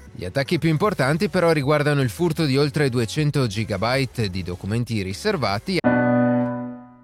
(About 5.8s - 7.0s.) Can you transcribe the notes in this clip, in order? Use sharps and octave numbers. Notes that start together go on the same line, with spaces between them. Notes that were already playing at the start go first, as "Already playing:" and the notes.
B2 B3 D4